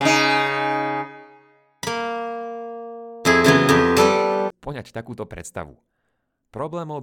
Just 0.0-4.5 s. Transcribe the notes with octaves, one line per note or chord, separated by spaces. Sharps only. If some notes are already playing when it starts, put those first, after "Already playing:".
C#3 D#4
A#3 B5
F2 E4 G#4
C#3 E3 F#3 B3
F2 B3 G4
G3 A4 B4 D5